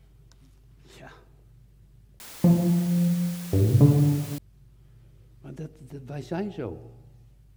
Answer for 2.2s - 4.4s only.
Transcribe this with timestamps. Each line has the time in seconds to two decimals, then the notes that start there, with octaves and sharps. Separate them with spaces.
2.44 F3
3.53 G2
3.62 A2
3.71 C3
3.81 D3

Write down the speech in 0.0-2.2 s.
Ja.